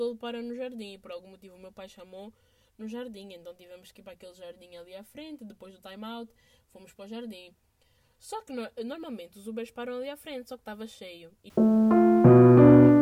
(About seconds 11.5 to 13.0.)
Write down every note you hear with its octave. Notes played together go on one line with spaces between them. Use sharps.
A3
F4
B2
D4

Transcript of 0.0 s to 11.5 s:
ou ele para no jardim. E por algum motivo o meu pai chamou no jardim, então tivemos que ir para aquele jardim ali à frente. Depois do time-out, fomos para o jardim. Só que no, normalmente os Ubers param ali à frente, só que estava cheio e